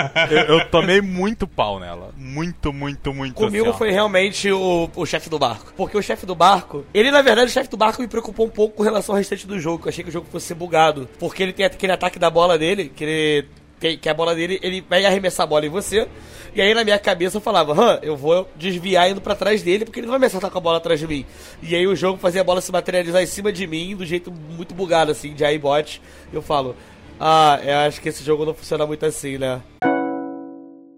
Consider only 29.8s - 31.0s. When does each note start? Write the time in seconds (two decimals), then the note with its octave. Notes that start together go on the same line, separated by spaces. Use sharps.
29.82 C#4 E4 B4 F#5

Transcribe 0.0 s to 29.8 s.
eu, eu, tomei muito pau nela. Muito, muito, muito. Comigo assim, foi realmente o, o chefe do barco. Porque o chefe do barco, ele na verdade, o chefe do barco me preocupou um pouco com relação ao restante do jogo. Eu achei que o jogo fosse ser bugado. Porque ele tem aquele ataque da bola dele, que ele que, que a bola dele, ele vai arremessar a bola em você. E aí na minha cabeça eu falava, Hã, eu vou desviar indo para trás dele, porque ele não vai me acertar com a bola atrás de mim. E aí o jogo fazia a bola se materializar em cima de mim, do jeito muito bugado, assim, de iBot. Eu falo, Ah, eu acho que esse jogo não funciona muito assim, né?